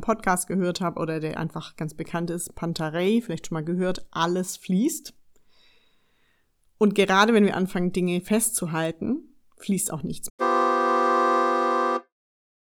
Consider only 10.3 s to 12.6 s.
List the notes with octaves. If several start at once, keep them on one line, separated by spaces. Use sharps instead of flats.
B3 F4 G4 C5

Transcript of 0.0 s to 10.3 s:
Podcast gehört habe oder der einfach ganz bekannt ist, Pantarei, vielleicht schon mal gehört, alles fließt. Und gerade wenn wir anfangen, Dinge festzuhalten, fließt auch nichts